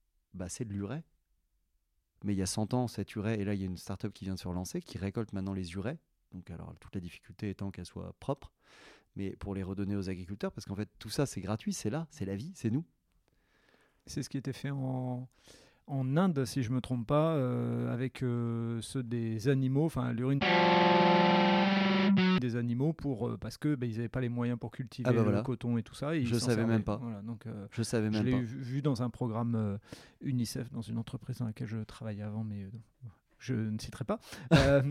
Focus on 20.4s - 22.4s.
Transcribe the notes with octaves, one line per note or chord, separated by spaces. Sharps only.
F3 G3 F#4
F#3